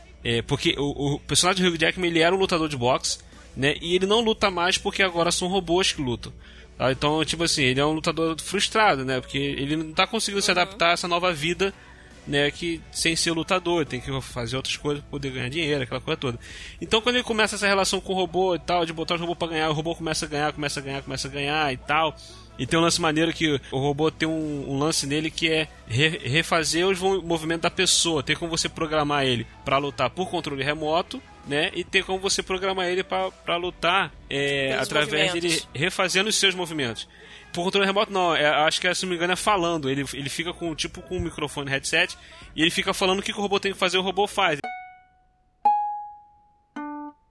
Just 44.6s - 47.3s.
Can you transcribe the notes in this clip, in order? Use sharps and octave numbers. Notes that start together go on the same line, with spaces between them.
F#5
G#5
D4